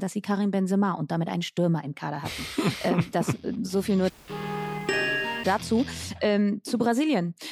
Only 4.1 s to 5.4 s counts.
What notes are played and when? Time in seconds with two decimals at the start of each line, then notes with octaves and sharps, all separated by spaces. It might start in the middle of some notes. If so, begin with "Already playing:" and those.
4.30 D#3 G3 G#4
4.89 C#3 D4 G4 D#5 G#6 A#6 F7
5.24 A#3 A#5